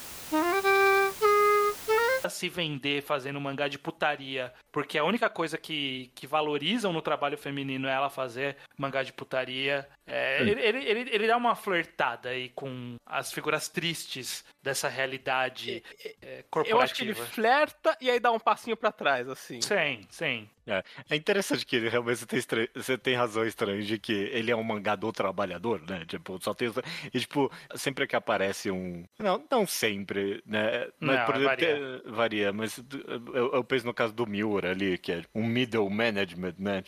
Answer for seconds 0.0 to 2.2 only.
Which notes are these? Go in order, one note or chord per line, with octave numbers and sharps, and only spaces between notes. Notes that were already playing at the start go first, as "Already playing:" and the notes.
D#4
F4
G4
G4
A4
G#4
A4
A#4
C5